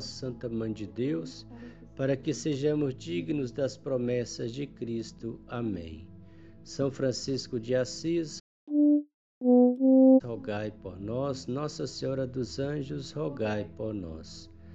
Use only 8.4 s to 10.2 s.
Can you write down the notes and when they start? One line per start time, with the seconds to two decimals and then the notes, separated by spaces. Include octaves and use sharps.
8.70 D4
9.44 B3
9.80 C4